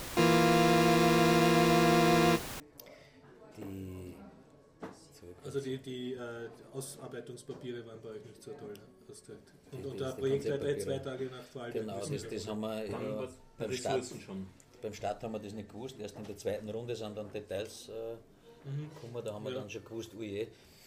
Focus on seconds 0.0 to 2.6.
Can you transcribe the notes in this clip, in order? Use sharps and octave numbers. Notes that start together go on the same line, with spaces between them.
E3 A#3 F4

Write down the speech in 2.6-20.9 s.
die. Also die, die äh, Ausarbeitungspapiere waren bei euch nicht so toll, gesagt. Und, Die- und der Projektleiter zwei. Tage nach Wahl Genau, das, das haben wir ja, beim, Start, Ressourcen schon. Beim Start haben wir das nicht gewusst. Erst in der zweiten Runde sind dann Details äh, gekommen, da haben wir Ja. dann schon gewusst, uje.